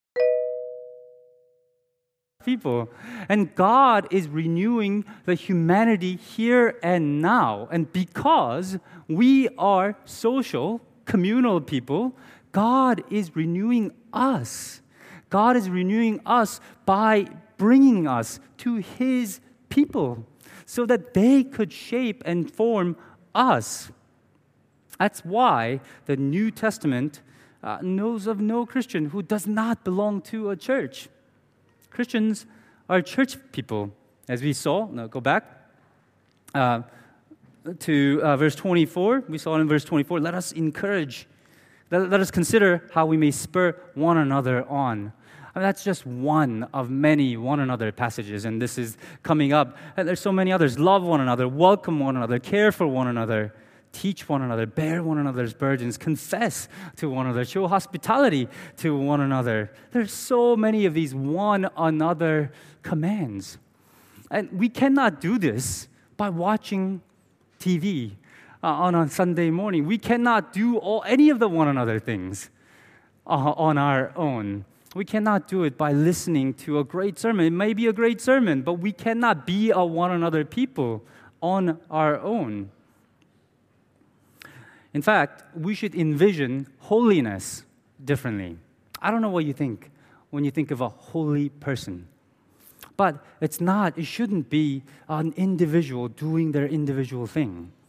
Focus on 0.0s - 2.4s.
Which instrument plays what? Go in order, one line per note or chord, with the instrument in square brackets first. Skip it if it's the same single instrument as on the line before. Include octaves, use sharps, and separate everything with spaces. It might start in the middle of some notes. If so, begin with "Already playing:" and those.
[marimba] B4 D#5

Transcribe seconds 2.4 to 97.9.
people. And God is renewing the humanity here and now. And because we are social, communal people, God is renewing us. God is renewing us by bringing us to His people so that they could shape and form us. That's why the New Testament uh, knows of no Christian who does not belong to a church. Christians are church people, as we saw. Now go back uh, to uh, verse 24. We saw in verse 24 let us encourage, let, let us consider how we may spur one another on. That's just one of many one another passages, and this is coming up. And there's so many others. Love one another, welcome one another, care for one another teach one another, bear one another's burdens, confess to one another, show hospitality to one another. There's so many of these one another commands. And we cannot do this by watching TV uh, on a Sunday morning. We cannot do all, any of the one another things uh, on our own. We cannot do it by listening to a great sermon. It may be a great sermon, but we cannot be a one another people on our own. In fact, we should envision holiness differently. I don't know what you think when you think of a holy person. But it's not, it shouldn't be an individual doing their individual thing.